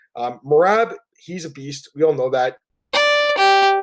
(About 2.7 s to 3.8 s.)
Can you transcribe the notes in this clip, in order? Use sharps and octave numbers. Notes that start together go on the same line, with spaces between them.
D5
G4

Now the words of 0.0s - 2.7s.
Um, Merab, he's a beast. We all know that.